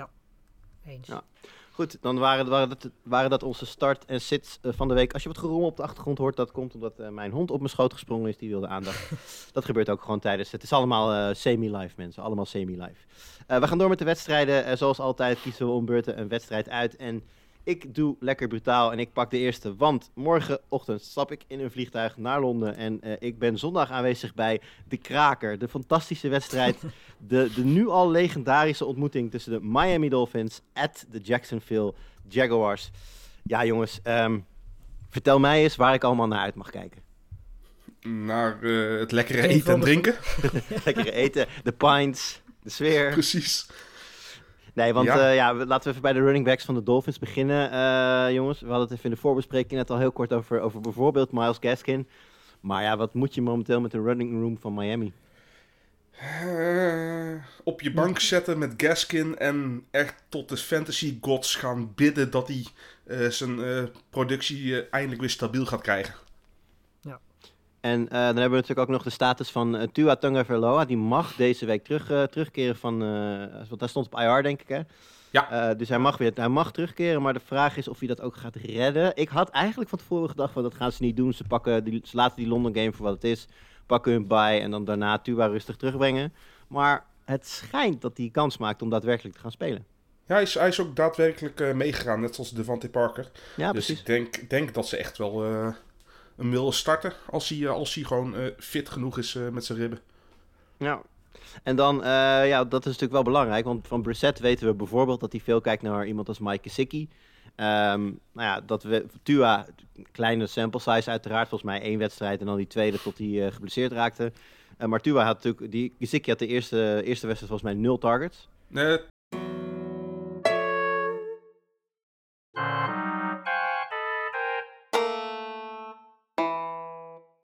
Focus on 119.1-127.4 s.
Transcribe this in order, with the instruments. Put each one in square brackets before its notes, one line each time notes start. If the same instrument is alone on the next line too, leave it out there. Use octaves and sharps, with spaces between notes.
[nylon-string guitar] E2 F#3
[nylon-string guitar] F3 D5 [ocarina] A4 [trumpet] C#5 [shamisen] E5
[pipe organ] A#2 D3 C#4 C5 C6 F#6
F#3 G3 D#4
C5 F5 G5 G#5 C#6 F#6
A4 D#5 A5 B5
A#4 C5 G5 G#5 A#5
[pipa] A3 A#3 A#5
[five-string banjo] E3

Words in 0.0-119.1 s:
Eens. Ja. Goed, dan waren, waren, dat, waren dat onze start en sits eh, van de week. Als je wat gerommel op de achtergrond hoort, dat komt omdat eh, mijn hond op mijn schoot gesprongen is. Die wilde aandacht. dat gebeurt ook gewoon tijdens. Het is allemaal eh, semi-live, mensen. Allemaal semi-live. We gaan door met de wedstrijden. Zoals altijd kiezen we om beurten een wedstrijd uit. En ik doe lekker brutaal en ik pak de eerste. Want morgenochtend stap ik in een vliegtuig naar Londen. En eh, ik ben zondag aanwezig bij De Kraker. De fantastische wedstrijd. de, de nu al legendarische ontmoeting tussen de Miami Dolphins at de Jacksonville Jaguars. Ja, jongens. ehm, vertel mij eens waar ik allemaal naar uit mag kijken. Naar eh, het lekkere eten en drinken. Lekker eten, de pints, de sfeer. Precies. Nee, want Ja. ja. ja, laten we even bij de running backs van de Dolphins beginnen, eh, jongens. We hadden het even in de voorbespreking net al heel kort over, over bijvoorbeeld Miles Gaskin. Maar ja, wat moet je momenteel met de running room van Miami? Eh, op je bank zetten met Gaskin en echt tot de fantasy gods gaan bidden dat hij eh, zijn eh, productie eh, eindelijk weer stabiel gaat krijgen. En eh, dan hebben we natuurlijk ook nog de status van eh, Tua Tagovailoa. Die mag deze week terug, eh, terugkeren van... want hij stond op IR, denk ik, hè? Ja. Dus hij mag, weer, hij mag terugkeren, maar de vraag is of hij dat ook gaat redden. Ik had eigenlijk van tevoren gedacht van dat gaan ze niet doen. Ze, pakken die, ze laten die London game voor wat het is. Pakken hun bye en dan daarna Tua rustig terugbrengen. Maar het schijnt dat hij kans maakt om daadwerkelijk te gaan spelen. Ja, hij is, hij is ook daadwerkelijk meegegaan, net zoals Devante Parker. Ja, dus precies. ik denk, denk dat ze echt wel hem willen starten als hij, eh, als hij gewoon eh, fit genoeg is eh, met zijn ribben. Ja. En dan, ja, dat is natuurlijk wel belangrijk. Want van Brissett weten we bijvoorbeeld dat hij veel kijkt naar iemand als Mike Gesicki. Ehm, nou ja, dat we, Tua, kleine sample size uiteraard. Volgens mij één wedstrijd en dan die tweede tot hij eh, geblesseerd raakte. Eh, maar Tua had natuurlijk, die Gesicki had de eerste, eerste wedstrijd volgens mij nul targets. Eh,